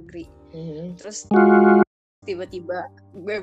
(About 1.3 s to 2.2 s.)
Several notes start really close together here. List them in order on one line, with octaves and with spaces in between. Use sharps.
G#3 F#4 F4